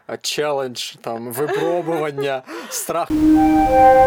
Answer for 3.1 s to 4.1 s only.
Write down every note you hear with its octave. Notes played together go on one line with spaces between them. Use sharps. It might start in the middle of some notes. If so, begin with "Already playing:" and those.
Already playing: D#4
G5
C5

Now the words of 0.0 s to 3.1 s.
челендж, там випробування, страх.